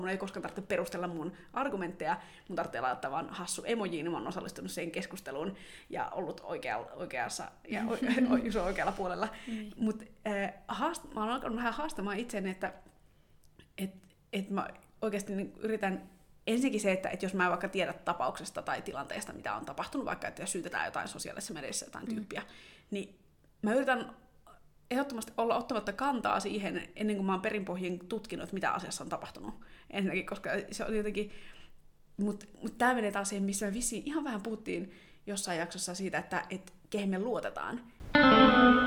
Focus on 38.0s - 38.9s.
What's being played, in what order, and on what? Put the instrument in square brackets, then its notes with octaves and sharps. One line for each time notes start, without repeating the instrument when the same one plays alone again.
[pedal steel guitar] D4
C4
A3
C4
B3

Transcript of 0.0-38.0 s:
Mun ei koskaan tarvitse perustella mun argumentteja, mun tarvitsee laittaa vaan hassu emoji, niin mä oon osallistunut siihen keskusteluun ja ollut oikealla, oikeassa ja oike, oikealla puolella. Mm. Mutta äh, haast, mä oon alkanut vähän haastamaan itseäni, että et, et mä oikeasti niin yritän ensinnäkin se, että, että jos mä en vaikka tiedä tapauksesta tai tilanteesta, mitä on tapahtunut, vaikka että jos syytetään jotain sosiaalisessa mediassa jotain mm. tyyppiä, niin mä yritän ehdottomasti olla ottamatta kantaa siihen ennen kuin mä oon perinpohjin tutkinut, mitä asiassa on tapahtunut. Ensinnäkin, koska se on jotenkin... Mutta mut tämä menee taas siihen, missä me vissiin ihan vähän puhuttiin jossain jaksossa siitä, että et kehen me luotetaan.